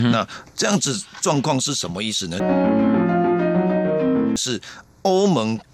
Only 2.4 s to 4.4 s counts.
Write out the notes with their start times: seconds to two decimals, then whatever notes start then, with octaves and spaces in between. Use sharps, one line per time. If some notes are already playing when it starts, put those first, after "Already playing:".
Already playing: F#3 D#4
2.49 C#4
2.64 A2
2.79 C4
2.94 F3
3.09 F4
3.24 F3
3.39 D#4
3.55 F#3
3.70 D#4
3.85 D#3
3.99 C4
4.15 A2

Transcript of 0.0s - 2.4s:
那这样子状况是什么意思呢？